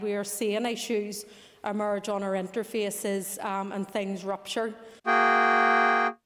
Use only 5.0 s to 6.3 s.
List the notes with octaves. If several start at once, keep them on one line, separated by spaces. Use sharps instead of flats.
A#3 F#4 G#4 G5